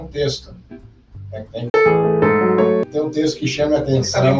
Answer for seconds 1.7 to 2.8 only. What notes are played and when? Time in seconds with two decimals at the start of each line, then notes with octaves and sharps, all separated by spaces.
1.74 A4
1.85 A1 G#4
2.04 A3
2.22 G#2 A4
2.41 F#3
2.58 A3 C#5